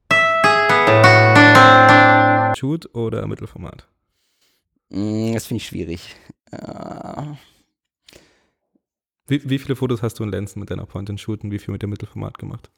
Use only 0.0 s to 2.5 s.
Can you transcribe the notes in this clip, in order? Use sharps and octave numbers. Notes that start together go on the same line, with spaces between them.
E5
G#4
B3
A2
F#4
D4
C4
D4